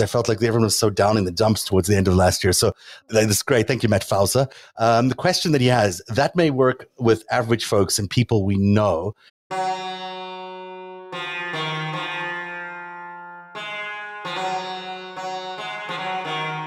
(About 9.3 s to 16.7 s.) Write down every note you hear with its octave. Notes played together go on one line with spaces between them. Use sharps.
F#3
F3
D#3
F3
G#3
F3
F#3
F#3
G#3
F3
F#3
D#3